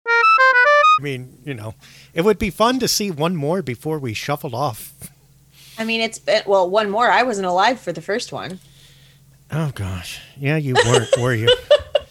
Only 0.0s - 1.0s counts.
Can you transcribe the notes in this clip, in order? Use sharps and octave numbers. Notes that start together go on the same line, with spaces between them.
A#4
E6
C5
B4
D5
D#6